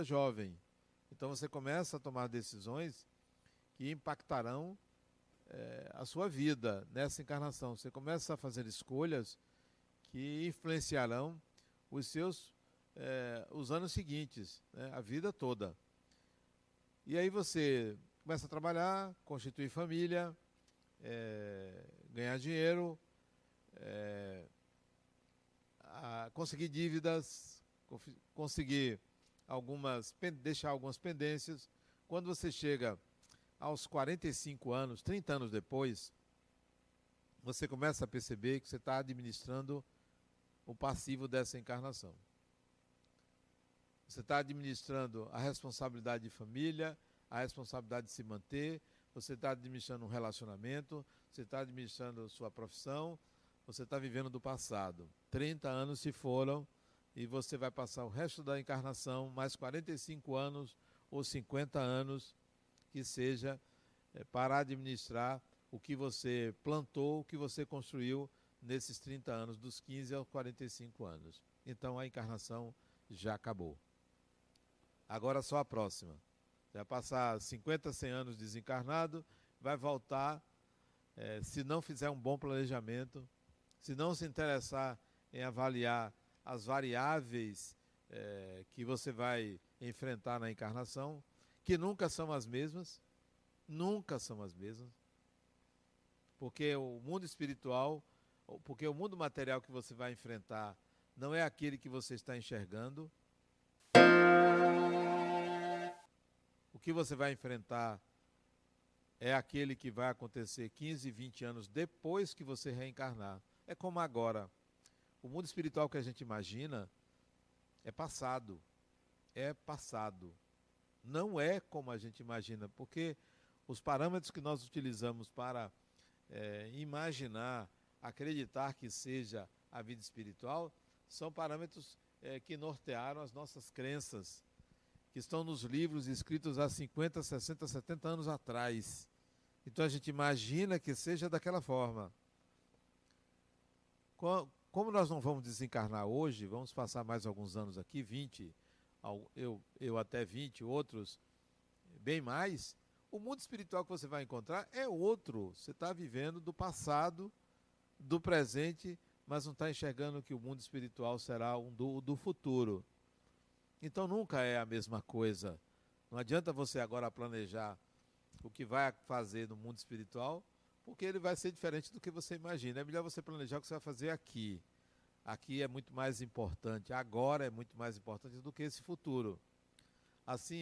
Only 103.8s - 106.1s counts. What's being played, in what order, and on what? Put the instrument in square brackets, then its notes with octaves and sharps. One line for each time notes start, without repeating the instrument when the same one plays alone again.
[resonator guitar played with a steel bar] F3 [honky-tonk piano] A#3 C4 D#4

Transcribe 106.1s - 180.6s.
o que você vai enfrentar é aquele que vai acontecer 15, 20 anos depois que você reencarnar. É como agora. O mundo espiritual que a gente imagina é passado. É passado. Não é como a gente imagina, porque os parâmetros que nós utilizamos para é, imaginar, acreditar que seja a vida espiritual, são parâmetros é, que nortearam as nossas crenças, que estão nos livros escritos há 50, 60, 70 anos atrás. Então a gente imagina que seja daquela forma. Como nós não vamos desencarnar hoje, vamos passar mais alguns anos aqui, 20, eu, eu até 20, outros bem mais, o mundo espiritual que você vai encontrar é outro. Você está vivendo do passado, do presente, mas não está enxergando que o mundo espiritual será um do, do futuro. Então nunca é a mesma coisa. Não adianta você agora planejar o que vai fazer no mundo espiritual, porque ele vai ser diferente do que você imagina. É melhor você planejar o que você vai fazer aqui. Aqui é muito mais importante, agora é muito mais importante do que esse futuro. Assim